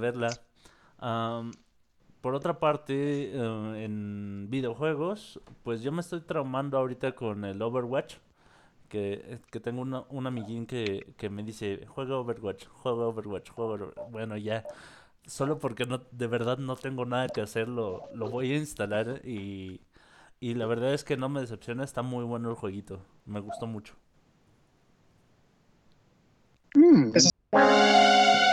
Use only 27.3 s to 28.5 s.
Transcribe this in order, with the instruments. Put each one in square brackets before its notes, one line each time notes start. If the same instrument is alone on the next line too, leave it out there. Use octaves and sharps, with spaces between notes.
[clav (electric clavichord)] G#3 C4 C#4 [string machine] F5 F#5